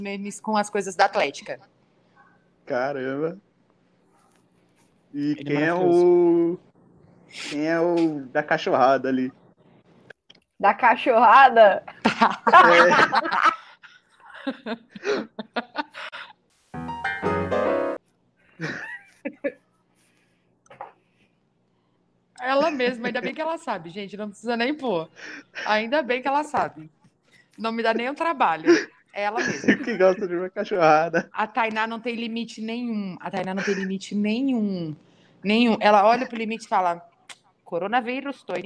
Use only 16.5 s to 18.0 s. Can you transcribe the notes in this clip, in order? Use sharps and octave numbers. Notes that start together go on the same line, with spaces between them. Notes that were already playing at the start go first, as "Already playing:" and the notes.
E2
A#5
G5 F#6 G6 A6 A#6 C7
F#2 E3 F#3 G#4 D#6
G#3 B3 G#4 C5 D5 D#5
C#4 D#4 F4 B4 C#5 E5